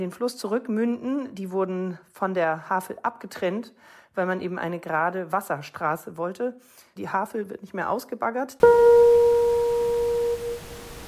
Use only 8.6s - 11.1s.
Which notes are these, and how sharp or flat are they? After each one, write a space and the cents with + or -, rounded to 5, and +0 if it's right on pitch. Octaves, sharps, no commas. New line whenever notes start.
A#4 +25